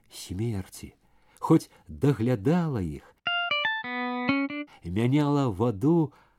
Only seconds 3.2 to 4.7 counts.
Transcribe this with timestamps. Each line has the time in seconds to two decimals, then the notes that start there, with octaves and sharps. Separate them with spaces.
3.27 F5
3.51 D5
3.65 A5
3.84 B3
4.29 C#4
4.50 D4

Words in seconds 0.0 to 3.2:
смерці хоць даглядала іх,